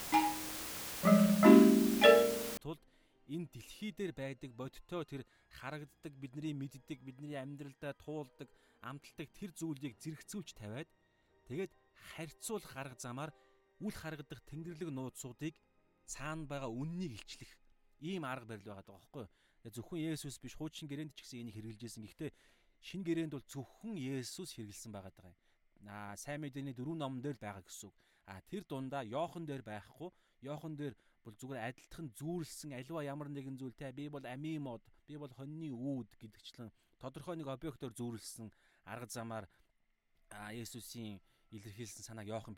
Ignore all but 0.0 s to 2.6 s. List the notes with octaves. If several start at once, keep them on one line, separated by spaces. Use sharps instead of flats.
D#4 G#5 A#5
F3 G3 G#3
G#3 A#3 C#4 E4 F#4 G4
A4 A#4 D5 E5 G#5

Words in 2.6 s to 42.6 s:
тулд энэ дэлхий дээр байдаг бодиттой тэр харагддаг бидний мэддэг бидний амьдралдаа туулдаг амталдаг тэр зүйлийг зэрэгцүүлж тавиад тэгээд харьцуулах арга замаар үл харагдах тэнгэрлэг нууцуудыг цаана байгаа үннийг илчлэх ийм арга барил байгаа байхгүй юу. Зөвхөн Есүс биш хуучин гэрээнд ч гэсэн энийг хэрэгжилжсэн. Гэхдээ шин гэрээнд бол зөвхөн Есүс хэрэгэлсэн байгаа даа. Аа сайн мэдээний дөрвөн номон дээр байгаа гэсэн үг. А тэр дундаа Йохан дээр байхгүй. Йохан дээр бол зүгээр адилтхан зүүрлсэн аливаа ямар нэгэн зүйл те би бол амийн мод, би бол хоньны үүд гэдэгчлэн тодорхой нэг объектоор зүүрлсэн арга замаар а Есүсийн илэрхийлсэн санааг Йохан